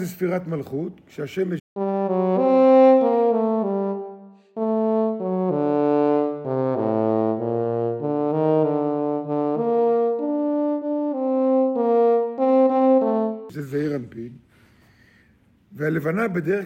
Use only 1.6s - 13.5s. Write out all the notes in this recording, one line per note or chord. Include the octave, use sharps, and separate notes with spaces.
G3
F#3
C4
A#3
A3
G3
A3
F#3
D3
C3
A2
A#2
D3
D#3
D3
D3
A#3
D4
D4
C4
A#3
C4
C4
A3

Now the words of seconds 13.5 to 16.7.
זה זעיר אנפין, והלבנה בדרך